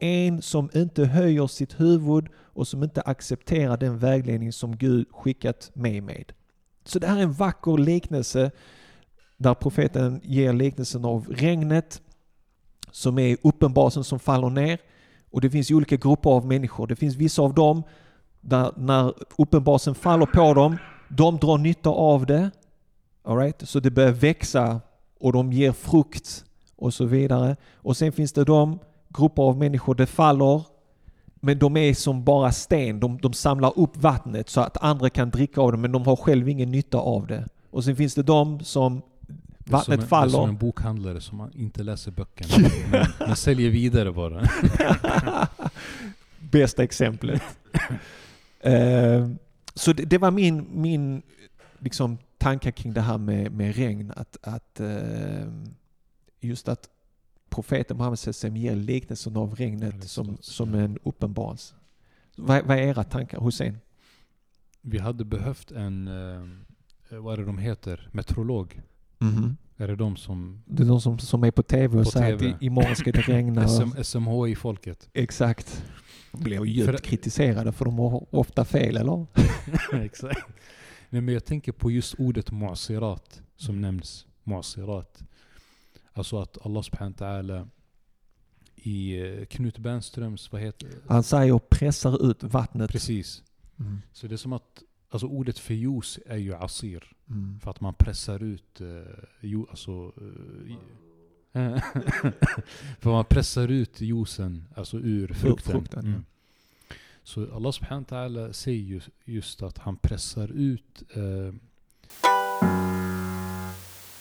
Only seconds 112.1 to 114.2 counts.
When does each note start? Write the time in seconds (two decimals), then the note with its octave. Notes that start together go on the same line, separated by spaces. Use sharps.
112.24 G3 B4
112.62 F#2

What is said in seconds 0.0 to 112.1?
en som inte höjer sitt huvud och som inte accepterar den vägledning som Gud skickat med med. Så det här är en vacker liknelse där profeten ger liknelsen av regnet som är uppenbarelsen som faller ner. Och det finns ju olika grupper av människor. Det finns vissa av dem där när uppenbarelsen faller på dem, de drar nytta av det. All right? Så det börjar växa och de ger frukt och så vidare. Och sen finns det de grupper av människor, det faller, men de är som bara sten. De, de samlar upp vattnet så att andra kan dricka av det, men de har själv ingen nytta av det. Och sen finns det de som vattnet som en, faller. som en bokhandlare som inte läser böckerna. men, men säljer vidare bara. Bästa exemplet. Eh, så det, det var min, min liksom, tankar kring det här med, med regn. Att, att, eh, just att profeten Muhammed sallam ger liknelsen av regnet som, som en uppenbarelse. Vad, vad är era tankar Hussein? Vi hade behövt en, eh, vad är det de heter? Meteorolog. Mhm. Är det de som... Det är de som, som är på tv och På säger TV. att imorgon ska det regna. SM, SMHI-folket. exakt. De blir djupt För- kritiserade för de har ofta fel, eller? Exakt. Nej men jag tänker på just ordet mu'asirat som nämns. Mu'asirat. Alltså att Allah subhanahu wa ta'ala i eh, Knut Bernströms, vad heter det? Han säger och pressar ut vattnet. Precis. Mm. Så det är som att, alltså ordet för juice är ju asir. Mm. För att man pressar ut, uh, jo, alltså... eh, för man pressar ut juicen, alltså ur frukten. frukten, ja. Mm. Så Allah subhanahu wa ta'ala säger ju just att han pressar ut eh,